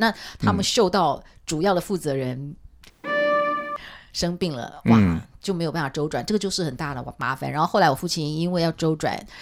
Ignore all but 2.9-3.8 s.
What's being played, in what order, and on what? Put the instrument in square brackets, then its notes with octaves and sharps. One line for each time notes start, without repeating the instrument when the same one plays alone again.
[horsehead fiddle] D5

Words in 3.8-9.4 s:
生病了，哇，就没有办法周转，这个就是很大的麻烦。然后后来我父亲因为要周转，